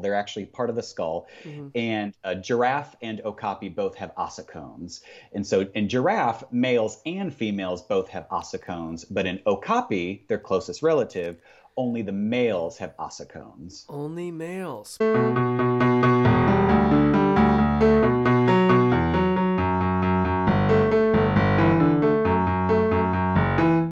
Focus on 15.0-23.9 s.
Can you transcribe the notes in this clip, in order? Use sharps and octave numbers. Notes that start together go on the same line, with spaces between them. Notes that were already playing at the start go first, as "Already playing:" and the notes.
Already playing: A3
B2
B2
B2
B2
B2
E1
G3
D2
D3
G3
D2
D2
A3
B2
B2
F#3
B2
E2
F#3
F#3
F#2
F#2
F#2
F#2
G1
A3
A3
G1
G1
E3
D3
A3
F#2
F#2
A3
F#2
F#2
F#1
E3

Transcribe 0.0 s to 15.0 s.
They're actually part of the skull. Mm-hmm. And a giraffe and okapi both have ossicones. And so in giraffe, males and females both have ossicones, but in okapi, their closest relative, only the males have ossicones. Only males.